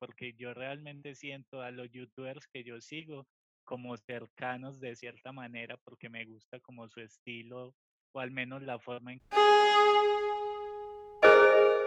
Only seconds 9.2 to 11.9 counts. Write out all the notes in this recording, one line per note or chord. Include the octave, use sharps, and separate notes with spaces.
G#4
G#4 A#4 C5 D#5 G#5